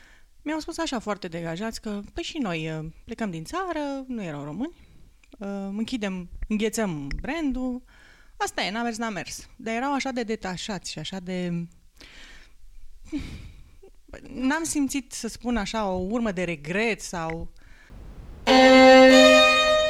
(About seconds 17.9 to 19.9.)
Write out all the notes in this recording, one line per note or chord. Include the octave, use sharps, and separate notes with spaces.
C4
D#5